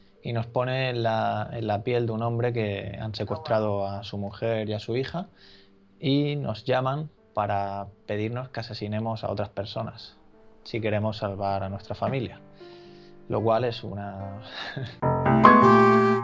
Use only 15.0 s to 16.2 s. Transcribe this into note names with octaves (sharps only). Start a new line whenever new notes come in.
F1
C2 A3
G#3 B3 C6 C#6 G#6
A#2 G4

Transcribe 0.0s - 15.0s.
Y nos pone en la, en la piel de un hombre que han secuestrado a su mujer y a su hija y nos llaman para pedirnos que asesinemos a otras personas si queremos salvar a nuestra familia. Lo cual es una,